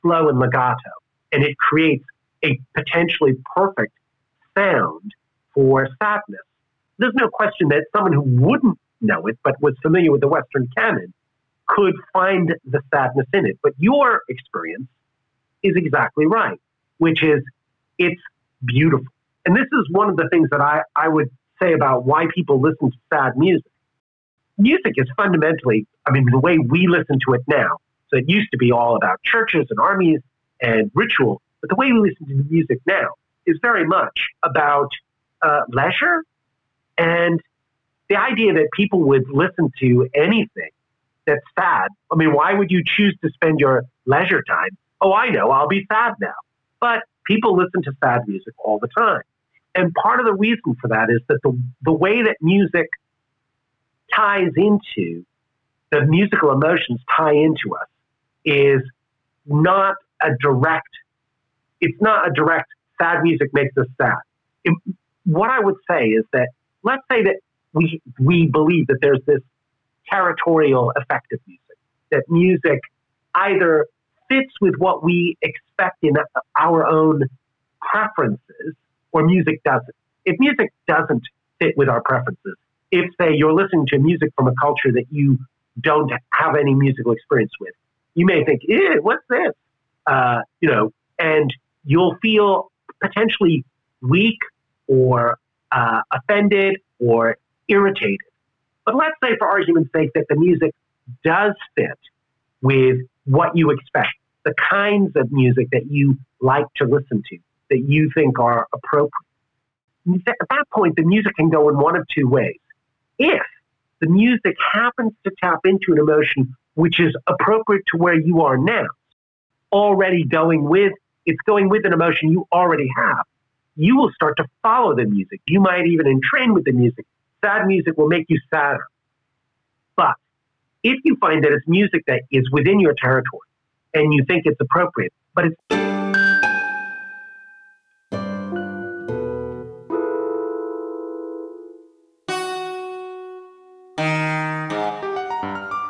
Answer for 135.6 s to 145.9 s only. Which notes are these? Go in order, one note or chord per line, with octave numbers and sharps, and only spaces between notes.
G3 D4 A4
G6
G#5
G2 C5 D5
F4 F#6
E2 B2 A4 B4
E4 F4 G#4 A4 B4
F#4
D#3
G#2
G4
F#5
A#5
G2
F6
D6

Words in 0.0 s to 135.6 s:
slow and legato, and it creates a potentially perfect sound for sadness. There's no question that someone who wouldn't know it, but was familiar with the Western canon, could find the sadness in it. But your experience is exactly right, which is it's beautiful. And this is one of the things that I, I would say about why people listen to sad music. Music is fundamentally, I mean, the way we listen to it now, so it used to be all about churches and armies and ritual, but the way we listen to music now is very much about uh, leisure and the idea that people would listen to anything that's sad. I mean, why would you choose to spend your leisure time? Oh, I know, I'll be sad now. But people listen to sad music all the time. And part of the reason for that is that the, the way that music ties into, the musical emotions tie into us is not a direct, it's not a direct sad music makes us sad. It, what I would say is that let's say that we, we believe that there's this territorial effect of music, that music either fits with what we expect in our own preferences or music doesn't. If music doesn't fit with our preferences, if, say, you're listening to music from a culture that you don't have any musical experience with, you may think, eh, what's this? Uh, you know, and you'll feel potentially weak or uh, offended or irritated. But let's say, for argument's sake, that the music does fit with what you expect, the kinds of music that you like to listen to, that you think are appropriate. At that point, the music can go in one of two ways. If the music happens to tap into an emotion which is appropriate to where you are now. already going with, it's going with an emotion you already have. You will start to follow the music. You might even entrain with the music. Sad music will make you sadder. But if you find that it's music that is within your territory and you think it's appropriate, but it's